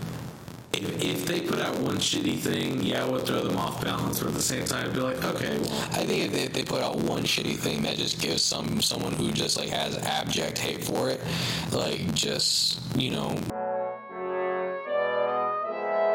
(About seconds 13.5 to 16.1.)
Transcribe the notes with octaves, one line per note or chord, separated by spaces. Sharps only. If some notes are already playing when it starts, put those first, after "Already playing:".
Already playing: B2 F#3 A3
C#5
F#2 C#3 F#3 A3
B2 G#3 B3 D5
D#5
A#2 F3 G#3 B3 E5